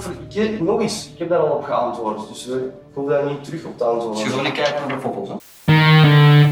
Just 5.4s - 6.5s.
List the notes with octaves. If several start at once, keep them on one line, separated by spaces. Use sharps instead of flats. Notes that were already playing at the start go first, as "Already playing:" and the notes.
D#3
D3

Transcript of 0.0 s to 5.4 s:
ver- Ik, heb- nog eens, ik heb daar al op geantwoord. Dus ik hoef daar niet terug op te antwoorden. Als je gewoon niet kijkt naar de foto's, hè?